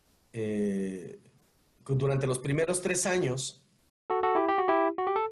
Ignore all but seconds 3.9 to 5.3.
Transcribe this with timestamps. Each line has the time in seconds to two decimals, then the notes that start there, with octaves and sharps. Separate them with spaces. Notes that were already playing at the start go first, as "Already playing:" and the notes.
4.10 F#4 A4
4.23 F#4 A4
4.35 E4 G4
4.49 G4
4.58 F#4
4.68 E4 G4
4.98 F#4
5.07 G4
5.16 A4